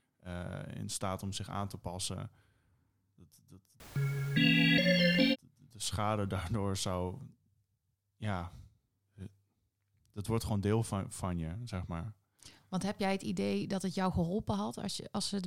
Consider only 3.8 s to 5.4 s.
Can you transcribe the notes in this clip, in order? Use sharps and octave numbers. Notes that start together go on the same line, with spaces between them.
C#3
E3 A#3 C#4
F3 C#5
C5
A#3 C#4 C5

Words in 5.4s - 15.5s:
de schade daardoor zou, ja, dat wordt gewoon deel van, van je, zeg maar. Want heb jij het idee dat het jou geholpen had als, je, als ze het